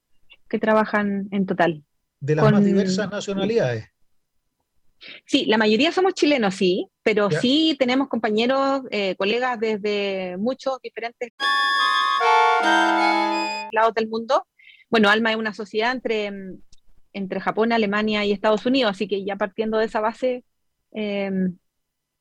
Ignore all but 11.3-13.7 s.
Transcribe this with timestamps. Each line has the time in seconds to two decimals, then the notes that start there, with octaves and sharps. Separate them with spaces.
11.41 G#5 C#6 G#6 A6
11.79 C6 D#6
12.20 A4 A#4 F5 F#5
12.63 G#3 E4 A5 A#5 G6
12.98 G#5 C#7
13.32 D#7